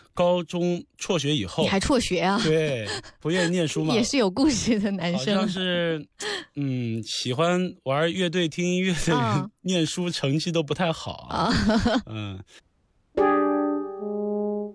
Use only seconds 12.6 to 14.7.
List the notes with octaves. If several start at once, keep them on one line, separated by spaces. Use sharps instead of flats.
D4 G4 G#4 D5
G#3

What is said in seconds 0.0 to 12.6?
高中辍学以后你，还辍学啊？对，不愿意念书嘛， 也是有故事的男生好像。是，嗯，喜欢玩乐队、听音乐的人，啊 念书成绩都不太好啊，嗯，